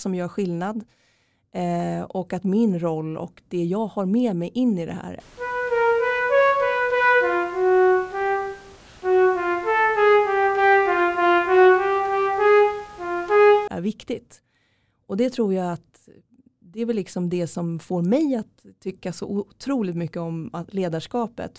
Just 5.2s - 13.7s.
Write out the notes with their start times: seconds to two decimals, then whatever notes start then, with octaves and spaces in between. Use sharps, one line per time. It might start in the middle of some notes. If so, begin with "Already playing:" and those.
5.40 B4
5.70 A#4
6.00 B4
6.31 C#5
6.61 B4
6.91 B4
7.22 F4
7.52 F#4
8.13 G4
9.04 F#4
9.35 F4
9.66 A4
9.96 G#4
10.26 G4
10.57 G4
10.87 F4
11.17 F4
11.47 F#4
11.78 G4
12.08 G4
12.39 G#4
12.99 F4
13.30 G#4